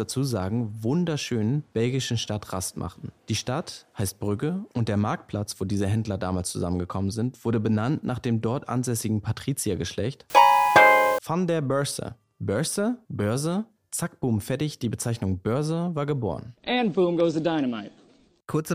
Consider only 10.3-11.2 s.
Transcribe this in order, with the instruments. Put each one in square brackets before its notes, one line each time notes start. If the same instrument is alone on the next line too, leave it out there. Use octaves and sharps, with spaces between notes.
[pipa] C#5 A#5 [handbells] G#5 B5
[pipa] D3 F#3 G#3 [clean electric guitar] C5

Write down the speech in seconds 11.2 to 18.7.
van der Börse. Börse, Börse, Zack, boom, fertig. Die Bezeichnung Börse war geboren. And boom goes the dynamite. Kurze